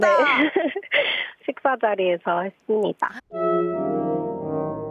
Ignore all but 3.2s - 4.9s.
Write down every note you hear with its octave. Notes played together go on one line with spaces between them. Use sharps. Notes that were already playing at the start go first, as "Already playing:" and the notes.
F3 F#3 F4 G#4 E5
F#2 C3 D#3 F3 G3 A#3
A1 F#2 A2 D#3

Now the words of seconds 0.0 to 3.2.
네. 식사 자리에서 했습니다.